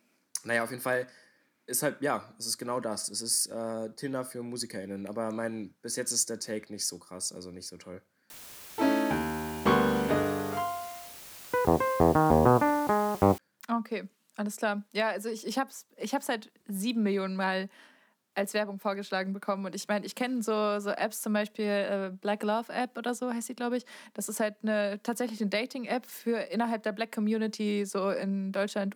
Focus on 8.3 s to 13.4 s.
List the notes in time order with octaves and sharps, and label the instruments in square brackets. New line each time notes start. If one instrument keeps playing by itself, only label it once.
[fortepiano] A3 C#4 D#4 E4 A4
D#2
D2 G3 A#3 B3 C6 C#6
G2 D3 G#4 D#5
F5 C6
[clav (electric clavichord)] B4
E2
C5
E2
D#3
D#2
B2
D4
G#3
G2